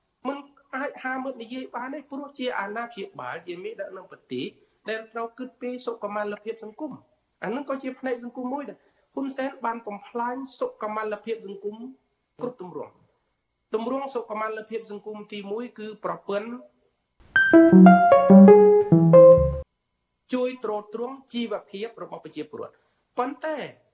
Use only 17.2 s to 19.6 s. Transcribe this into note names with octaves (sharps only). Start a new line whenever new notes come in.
G6
E4
F#3
F5
C#5
G3
G#4
E3
C5
C#2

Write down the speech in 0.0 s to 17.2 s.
មិនអាចហាមើលនិយាយបានទេព្រោះជាអាណាព្យាបាលជាមេដឹកនាំប្រទេសដែលត្រូវគិតពីសុខុមាលភាពសង្គមអានឹងក៏ជាផ្នែកសង្គមមួយដែរហ៊ុនសែនបានបំផ្លាញសុខុមាលភាពសង្គមគ្រប់ទម្រង់ ទម្រង់សុខុមាលភាពសង្គមទី1គឺប្រពន្ធ